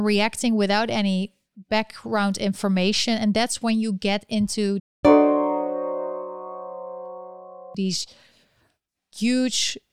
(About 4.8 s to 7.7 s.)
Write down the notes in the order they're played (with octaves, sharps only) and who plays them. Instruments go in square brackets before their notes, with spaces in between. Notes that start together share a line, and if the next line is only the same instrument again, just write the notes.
[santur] F#3 C5 D#5 [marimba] D4 A4 [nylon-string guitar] D5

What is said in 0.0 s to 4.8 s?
reacting without any background information, and that's when you get into